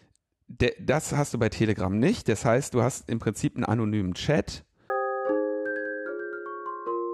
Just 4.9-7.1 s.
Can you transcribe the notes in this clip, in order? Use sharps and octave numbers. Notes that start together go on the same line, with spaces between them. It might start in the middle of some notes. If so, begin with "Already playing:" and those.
Already playing: G4 C5 G5 D#6 G#6
D#4 G#4 C5
G6
G#6
G6
F4 G#4 C#5 F6
G6
F6
C#6
C6
F4 A#4 C#5 C6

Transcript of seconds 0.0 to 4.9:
das hast du bei Telegram nicht. Das heißt, du hast im Prinzip einen anonymen Chat